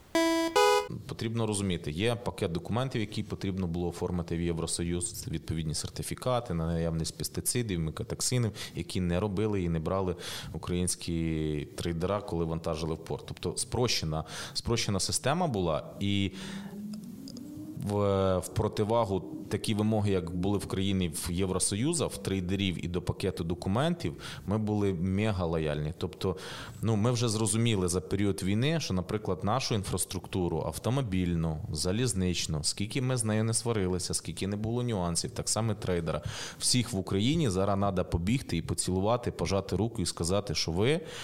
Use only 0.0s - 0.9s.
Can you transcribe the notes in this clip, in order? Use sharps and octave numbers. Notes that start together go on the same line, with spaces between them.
E4
G#4 B4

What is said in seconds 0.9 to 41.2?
потрібно розуміти, є пакет документів, які потрібно було оформити в Євросоюз, відповідні сертифікати на наявність пестицидів, микотоксинів, які не робили і не брали українські трейдера, коли вантажили в порт. Тобто спрощена, спрощена система була і в, противагу такі вимоги, як були в країні в Євросоюзу, в трейдерів і до пакету документів, ми були мега лояльні. Тобто, ну ми вже зрозуміли за період війни, що, наприклад, нашу інфраструктуру автомобільну, залізничну, скільки ми з нею не сварилися, скільки не було нюансів, так само трейдера. Всіх в Україні зараз треба побігти і поцілувати, пожати руку і сказати, що ви,